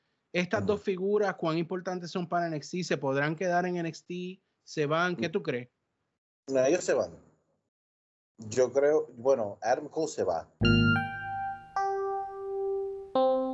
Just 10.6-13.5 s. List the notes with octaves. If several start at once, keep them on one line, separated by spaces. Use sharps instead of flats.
G#1 A#2 F6
G5
G4
C4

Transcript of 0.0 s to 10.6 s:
estas dos figuras, ¿cuán importantes son para NXT? ¿Se podrán quedar en NXT? ¿Se van? ¿Qué tú crees? No, ellos se van. Yo creo, bueno, Adam Cole se va.